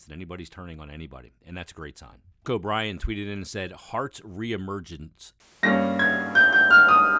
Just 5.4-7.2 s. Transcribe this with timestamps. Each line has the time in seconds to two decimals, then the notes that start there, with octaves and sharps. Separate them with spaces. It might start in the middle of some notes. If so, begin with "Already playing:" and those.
5.63 G2 G3 A#3 C#4 A#6
5.99 G#6
6.35 G6
6.53 G6
6.71 F6
6.89 D#6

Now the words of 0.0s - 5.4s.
that anybody's turning on anybody, and that's a great sign. O'Brien tweeted in and said, Hart's reemergence